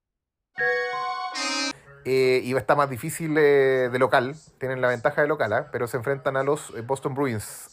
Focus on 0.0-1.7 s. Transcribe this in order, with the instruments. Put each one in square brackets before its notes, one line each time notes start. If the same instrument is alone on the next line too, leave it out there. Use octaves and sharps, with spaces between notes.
[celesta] B4 G#6 A#6 [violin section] F#5 C#6 C#7
[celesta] C6
[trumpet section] C4 [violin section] C#4 D#4 D#6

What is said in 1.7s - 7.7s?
Eh, y está más difícil de local, tienen la ventaja de local, ¿ah? pero se enfrentan a los eh, Boston Bruins.